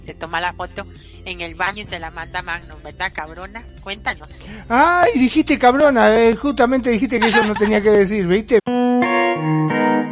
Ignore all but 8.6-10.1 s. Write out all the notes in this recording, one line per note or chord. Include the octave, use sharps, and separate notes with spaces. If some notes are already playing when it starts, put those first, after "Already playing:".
B3
F4 A#4 C#5
D#3
G#3 B3 D#4 A#4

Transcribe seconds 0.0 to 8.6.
Y se toma la foto en el baño y se la manda Magnum, ¿verdad, cabrona? Cuéntanos. Ay, dijiste cabrona, eh, justamente dijiste que eso no tenía que decir, ¿viste?